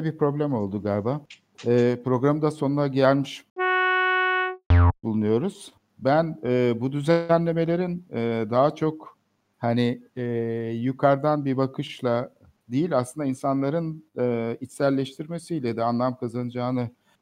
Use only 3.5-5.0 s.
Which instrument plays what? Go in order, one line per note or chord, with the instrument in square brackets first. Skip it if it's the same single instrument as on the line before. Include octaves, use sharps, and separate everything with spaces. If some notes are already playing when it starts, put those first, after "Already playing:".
[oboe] F#4
[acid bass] F2